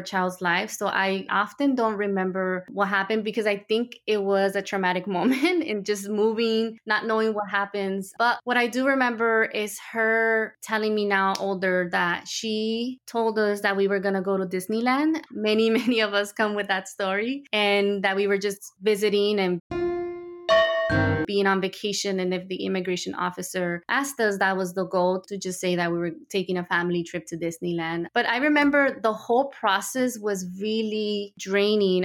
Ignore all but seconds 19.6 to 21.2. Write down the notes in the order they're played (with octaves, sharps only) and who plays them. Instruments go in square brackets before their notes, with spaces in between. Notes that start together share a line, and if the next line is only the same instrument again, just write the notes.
[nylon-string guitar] F4
[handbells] E5 C#6 A#6
[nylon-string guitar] G2 D#3 C4 [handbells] G6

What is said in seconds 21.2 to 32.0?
being on vacation. And if the immigration officer asked us, that was the goal to just say that we were taking a family trip to Disneyland. But I remember the whole process was really draining.